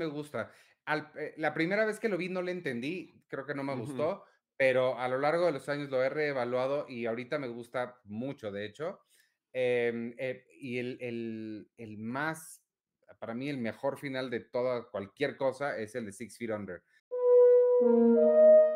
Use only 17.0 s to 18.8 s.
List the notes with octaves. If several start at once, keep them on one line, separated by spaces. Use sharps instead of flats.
B4
A#3
D#5